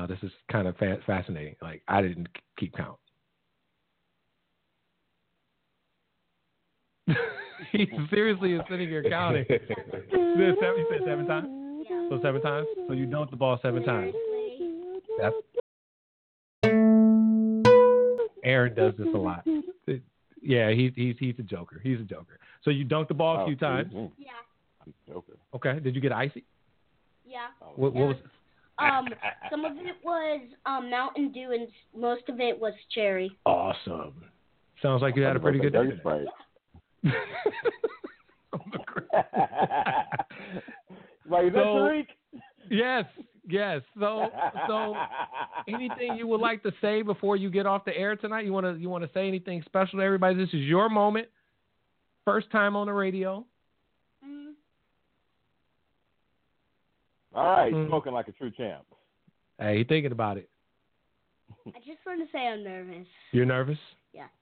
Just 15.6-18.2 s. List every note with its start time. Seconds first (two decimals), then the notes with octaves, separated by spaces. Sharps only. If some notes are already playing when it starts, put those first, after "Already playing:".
16.63 A3
17.65 B4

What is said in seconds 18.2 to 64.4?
Aaron does this a lot. Yeah, he's he's he's a joker. He's a joker. So you dunked the ball a few times. mhm. Yeah. I'm joking. Okay. Did you get icy? Yeah. Oh, What, what was? Um, some of it was um Mountain Dew and most of it was cherry. Awesome. Sounds like you had a pretty good day. Today. Sprite. like, is So- Tariq? yes, yes. So so anything you would like to say before you get off the air tonight? You want to you want to say anything special to everybody? This is your moment. First time on the radio. Mm, All right, Mm. smoking like a true champ. Hey, you thinking about it? I just want to say I'm nervous. You're nervous? Yeah.